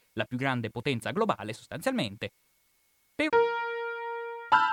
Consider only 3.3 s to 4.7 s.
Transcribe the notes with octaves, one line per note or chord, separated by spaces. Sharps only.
A#4
A5 B5 E6 F6 G6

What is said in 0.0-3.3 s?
la più grande potenza globale sostanzialmente, per